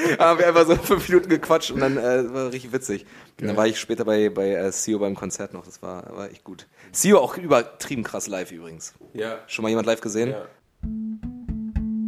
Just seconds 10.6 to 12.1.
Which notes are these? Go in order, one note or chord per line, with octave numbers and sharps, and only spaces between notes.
A3
B3
A3
A3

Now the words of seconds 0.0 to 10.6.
haben wir einfach so fünf Minuten gequatscht und dann äh, war richtig witzig. Und dann war ich später bei, bei äh, Sio beim Konzert noch, das war, war echt gut. Sio auch übertrieben krass live übrigens. Ja. Schon mal jemand live gesehen? ja.